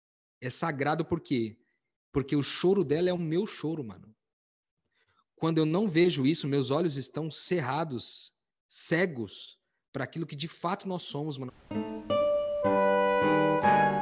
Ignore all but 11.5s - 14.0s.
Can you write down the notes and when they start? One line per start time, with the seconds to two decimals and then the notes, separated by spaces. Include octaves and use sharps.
11.71 A3 D#4
12.10 D5
12.64 G3 D4 B4
13.21 D#3 G3 G#4
13.63 B2 D3 G3 A#3 G#5